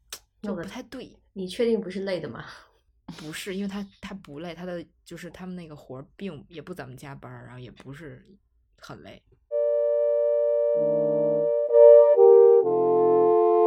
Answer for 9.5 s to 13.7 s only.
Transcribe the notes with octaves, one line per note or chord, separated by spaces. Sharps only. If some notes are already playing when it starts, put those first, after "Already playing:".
Already playing: A#4 D5
D#3 A3 D4
A#4 D5
G4 A#4
C3 F3 C4 D#4 F4 A4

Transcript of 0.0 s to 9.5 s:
就不太对。你确定不是累的吗？不是，因为他他不累，他的就是他们那个活儿并也不怎么加班儿，然后也不是很累，